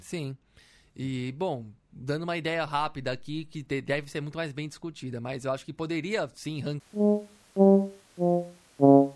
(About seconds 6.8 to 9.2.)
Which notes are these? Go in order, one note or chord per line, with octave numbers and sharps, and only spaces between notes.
G#3
G3
F3
C#3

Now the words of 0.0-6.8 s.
Sim. E, bom, dando uma ideia rápida aqui, que deve ser muito mais bem discutida, mas eu acho que poderia, sim,